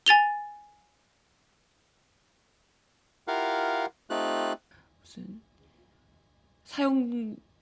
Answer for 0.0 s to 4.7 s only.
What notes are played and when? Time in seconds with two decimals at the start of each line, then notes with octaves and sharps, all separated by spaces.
0.06 G#5 A6 F7 G7
3.28 E4 F4 G4 A#4 F5 F#5
4.10 A3 C4 D#4 F4 G4 F#6